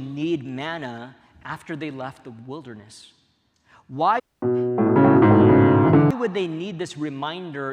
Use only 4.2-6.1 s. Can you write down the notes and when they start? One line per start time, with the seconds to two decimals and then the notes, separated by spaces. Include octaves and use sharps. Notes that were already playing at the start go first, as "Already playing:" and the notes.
4.42 B2
4.78 A2
4.86 B2
4.96 C#3
5.04 A2
5.13 B2
5.22 G#2
5.31 A2
5.40 B2
5.49 C#3
5.84 E3
5.93 D3